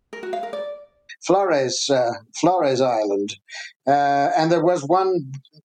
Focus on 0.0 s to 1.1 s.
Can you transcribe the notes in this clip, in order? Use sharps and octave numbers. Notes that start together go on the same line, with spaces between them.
A#4
F#4
F5
A#4
D5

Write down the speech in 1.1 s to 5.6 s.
Flores, uh, Flores Island, uh, and there was one